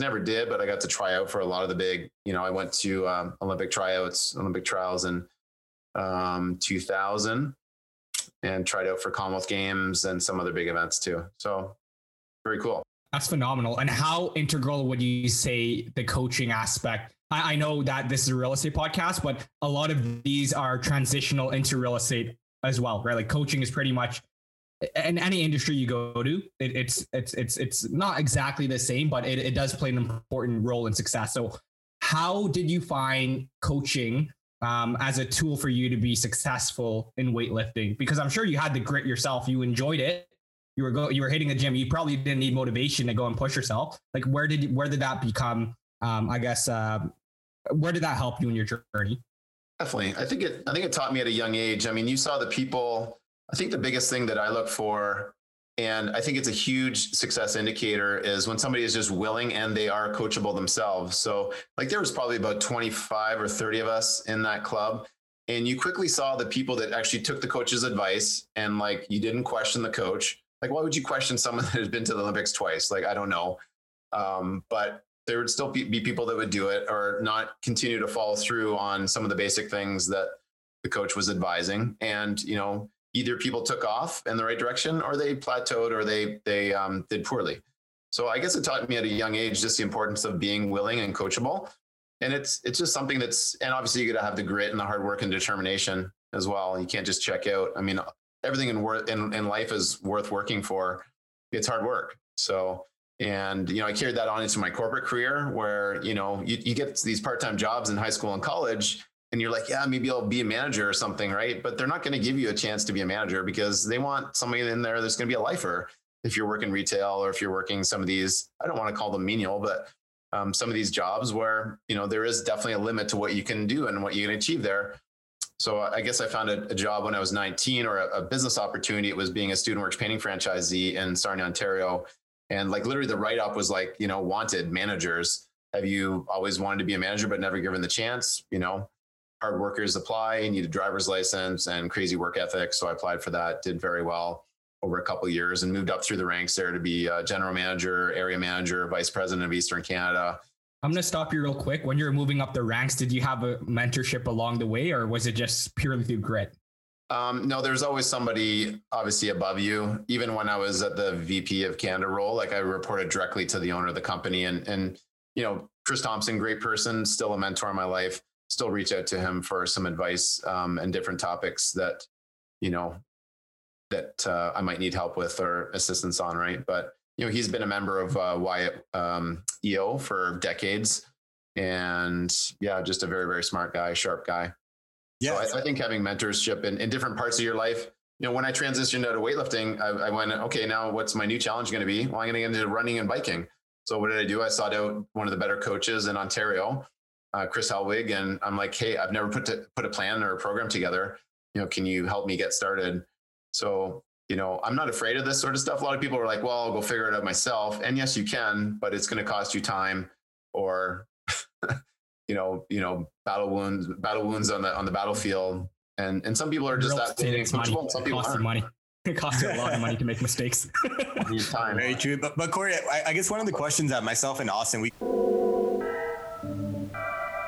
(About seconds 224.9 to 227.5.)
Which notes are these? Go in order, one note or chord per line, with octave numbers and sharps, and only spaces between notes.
G#3 A#3 C4 F4 F#4 B4
A#4 E5 G5 G#5 A#5 B5
E5
G#2 D3 D4
D5 E5 F5 G5 B5 D6